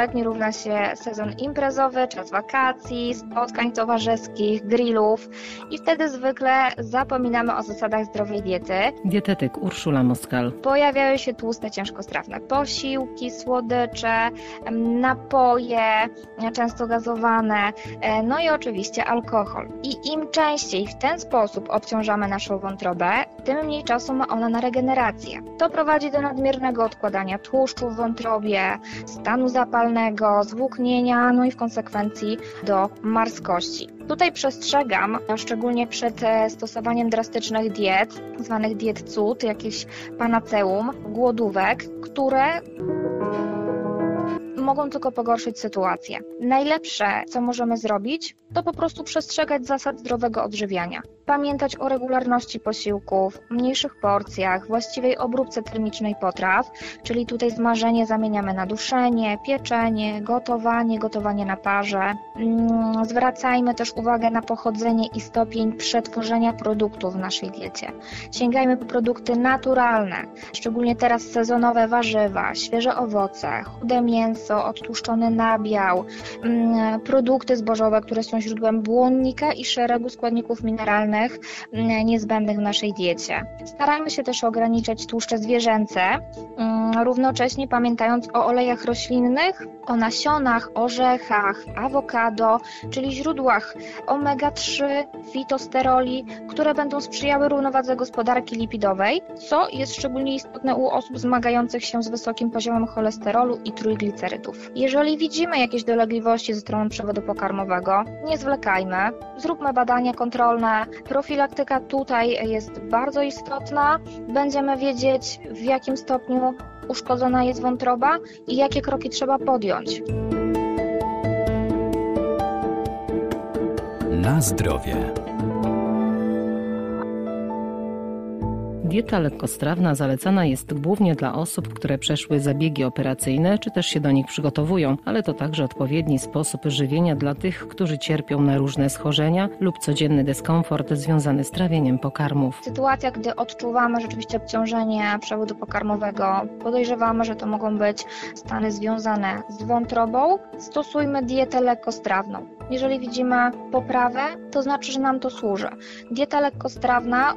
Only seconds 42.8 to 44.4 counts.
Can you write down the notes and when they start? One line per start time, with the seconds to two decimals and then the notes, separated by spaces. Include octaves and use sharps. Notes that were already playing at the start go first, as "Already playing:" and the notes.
Already playing: D#3 F#3 B3
42.89 D#4
43.04 B3
43.20 G#3
43.36 E4
43.52 G#3
43.68 B3
43.84 G#3
43.99 E4
44.16 F4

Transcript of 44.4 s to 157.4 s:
mogą tylko pogorszyć sytuację. Najlepsze, co możemy zrobić, to po prostu przestrzegać zasad zdrowego odżywiania. Pamiętać o regularności posiłków, mniejszych porcjach, właściwej obróbce termicznej potraw, czyli tutaj zmarzenie zamieniamy na duszenie, pieczenie, gotowanie, gotowanie na parze. Mm, zwracajmy też uwagę na pochodzenie i stopień przetworzenia produktów w naszej diecie. Sięgajmy po produkty naturalne, szczególnie teraz sezonowe warzywa, świeże owoce, chude mięso, odtłuszczony nabiał, mm, produkty zbożowe, które są źródłem błonnika i szeregu składników mineralnych mm, niezbędnych w naszej diecie. Starajmy się też ograniczać tłuszcze zwierzęce, mm, równocześnie pamiętając o olejach roślinnych, o nasionach, orzechach, awokado, czyli źródłach omega-3, fitosteroli, które będą sprzyjały równowadze gospodarki lipidowej, co jest szczególnie istotne u osób zmagających się z wysokim poziomem cholesterolu i trójglicerydów. Jeżeli widzimy jakieś dolegliwości ze strony przewodu pokarmowego, nie zwlekajmy, zróbmy badania kontrolne. Profilaktyka tutaj jest bardzo istotna. Będziemy wiedzieć, w jakim stopniu uszkodzona jest wątroba i jakie kroki trzeba podjąć. Na zdrowie. Dieta lekkostrawna zalecana jest głównie dla osób, które przeszły zabiegi operacyjne, czy też się do nich przygotowują, ale to także odpowiedni sposób żywienia dla tych, którzy cierpią na różne schorzenia lub codzienny dyskomfort związany z trawieniem pokarmów. Sytuacja, gdy odczuwamy rzeczywiście obciążenie przewodu pokarmowego, podejrzewamy, że to mogą być stany związane z wątrobą, stosujmy dietę lekkostrawną. Jeżeli widzimy poprawę, to znaczy, że nam to służy. Dieta lekkostrawna